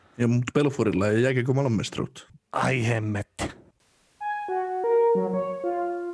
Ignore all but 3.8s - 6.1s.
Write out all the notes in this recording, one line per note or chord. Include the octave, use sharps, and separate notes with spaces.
G#5
F#4
A#4
F#3
C#5
F4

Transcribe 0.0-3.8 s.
Ja mutta Pelfurilla ei jääkö maailmanmestaruutta. Ai hemmetti.